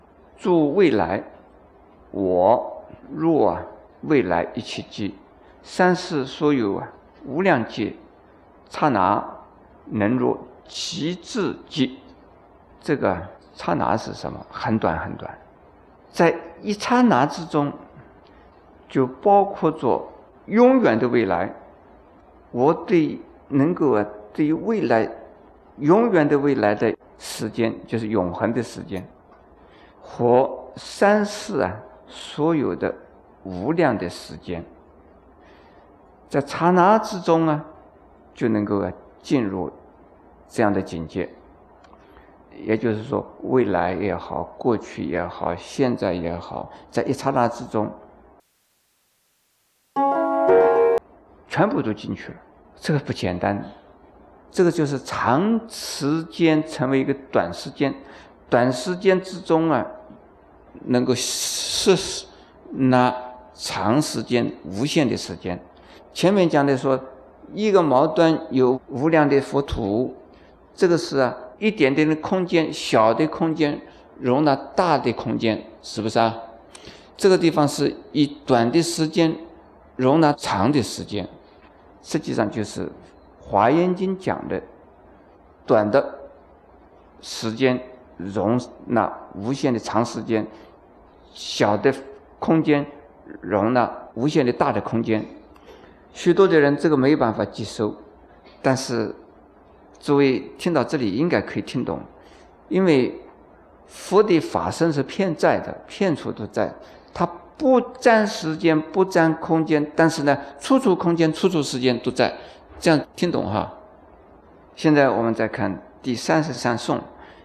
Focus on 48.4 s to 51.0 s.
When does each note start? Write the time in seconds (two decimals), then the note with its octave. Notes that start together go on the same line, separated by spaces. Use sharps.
49.96 C#4
50.11 E4 F5
50.47 F#4 G4 A#4
50.60 C5 G#5 A#5 E6
50.75 A#4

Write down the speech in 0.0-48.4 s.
诸未来，我若未来一切界，三世所有啊无量界，刹那能入其智界。这个刹那是什么？很短很短，在一刹那之中，就包括着永远的未来。我对能够啊对于未来永远的未来的时间，就是永恒的时间。和三世啊，所有的无量的时间，在刹那之中啊，就能够进入这样的境界。也就是说，未来也好，过去也好，现在也好，在一刹那之中，